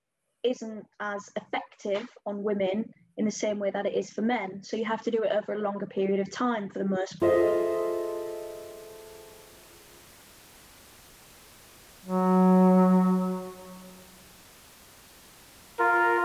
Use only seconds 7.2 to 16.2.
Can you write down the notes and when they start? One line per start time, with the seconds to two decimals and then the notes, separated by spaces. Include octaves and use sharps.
7.21 F4 G#4 A4 C5 D#5 E5
12.06 F#3
15.79 F4 A#4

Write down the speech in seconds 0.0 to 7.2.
isn't as effective on women in the same way that it is for men. So you have to do it over a longer period of time for the most